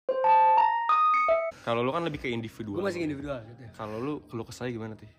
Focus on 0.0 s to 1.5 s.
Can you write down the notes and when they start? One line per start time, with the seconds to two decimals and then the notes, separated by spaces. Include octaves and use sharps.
0.09 C5
0.24 A5
0.57 A#5
0.89 D#6
1.14 C#7
1.28 E5